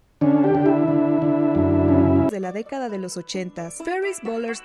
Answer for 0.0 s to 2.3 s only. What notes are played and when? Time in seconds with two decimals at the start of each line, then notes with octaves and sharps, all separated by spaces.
0.21 D3 C#4
0.44 G4
0.55 D3
0.66 E4
0.88 D3
1.22 D3
1.55 F#2
1.88 C#3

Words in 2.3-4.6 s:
de la década de los 80s, Ferris Bueller's